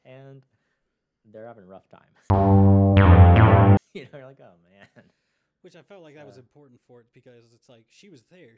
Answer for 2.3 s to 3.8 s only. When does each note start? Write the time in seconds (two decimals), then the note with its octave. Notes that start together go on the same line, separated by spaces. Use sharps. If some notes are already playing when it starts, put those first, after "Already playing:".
Already playing: G2
2.97 G2
3.05 F2
3.36 A2
3.47 G2